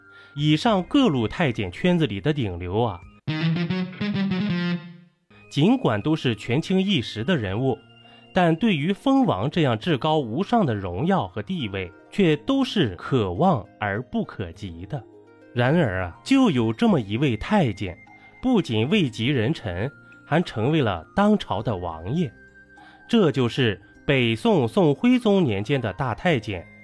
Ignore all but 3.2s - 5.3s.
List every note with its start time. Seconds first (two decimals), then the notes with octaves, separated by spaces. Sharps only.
3.29 D#3
3.41 E3
3.56 F3
3.70 F#3
4.01 G#3
4.15 G3
4.31 F#3
4.40 G#3
4.50 F3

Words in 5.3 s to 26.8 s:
尽管都是权倾一时的人物，但对于封王这样至高无上的荣耀和地位，却都是可望而不可及的。然而啊，就有这么一位太监，不仅位极人臣，还成为了当朝的王爷。这就是北宋宋徽宗年间的大太监